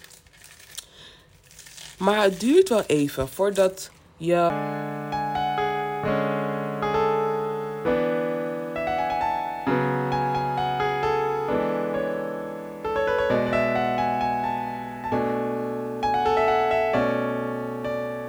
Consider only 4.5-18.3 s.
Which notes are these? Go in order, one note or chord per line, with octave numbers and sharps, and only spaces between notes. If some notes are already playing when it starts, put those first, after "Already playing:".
Already playing: D3 G#3 D4 G#5
G#5
F#5
G#4
D3 G#3 C#4
G#4
A4
E3 B3 D4
E5
F#5
G#5
G#5
A5
C#3 F#3 B3
G#5
G#5
F#5
G#4
A4
E3 G#3 B3 D4
C#5
A4
C#5
B4
C#5
B2 G#3 B3 D5
D5
E5
F#5
G#5
G#5
A5
A5
B2 A3 D4 G#5
G#5
F#5
A4
E5
F#5
E5
B2 A3 C#4 D5
D5